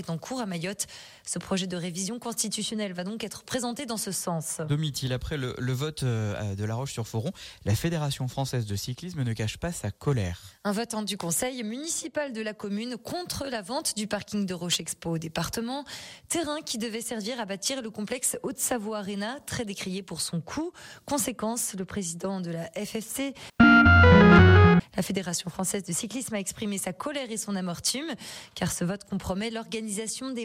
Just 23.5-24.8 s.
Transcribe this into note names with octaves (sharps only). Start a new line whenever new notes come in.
A#3 D4 F5
F2 F5
B4
F3 G#3
G#4
F4
F#2 F#4
G#4
F3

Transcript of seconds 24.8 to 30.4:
la Fédération française de cyclisme, a exprimé sa colère et son amortume, car ce vote compromet l'organisation des